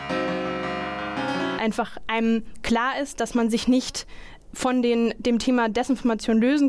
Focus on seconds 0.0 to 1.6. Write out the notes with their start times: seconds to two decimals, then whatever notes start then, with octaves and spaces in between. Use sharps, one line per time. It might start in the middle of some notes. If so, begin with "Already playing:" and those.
Already playing: C#2
0.09 F#3 C4 D#4
0.28 F#3
0.45 C#2
0.63 C#2
0.81 G#2
0.98 G#2
1.16 C3 C#4
1.28 C#4
1.35 F#3
1.40 C#4 E4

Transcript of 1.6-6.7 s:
einfach einem klar ist, dass man sich nicht von den, dem Thema Desinformation lösen